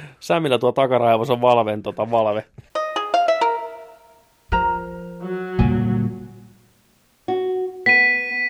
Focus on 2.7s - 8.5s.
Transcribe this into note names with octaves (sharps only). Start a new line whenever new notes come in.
D#5
G#4
F5
E5
A#4
F3 A#4 C5 A#5
F#3
F2 A#2 D3 G3 A#3 G#5
F#4
B3 B6 D#7